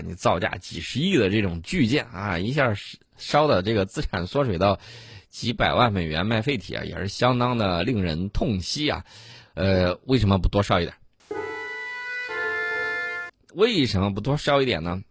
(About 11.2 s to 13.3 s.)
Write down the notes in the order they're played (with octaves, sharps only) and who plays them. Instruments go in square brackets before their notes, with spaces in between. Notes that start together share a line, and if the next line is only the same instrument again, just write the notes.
[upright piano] G#4
[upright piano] A4 [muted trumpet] B4
[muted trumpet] F4 [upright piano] A4
[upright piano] B4
A4
A4
B4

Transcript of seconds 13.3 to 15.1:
为什么不多烧一点呢？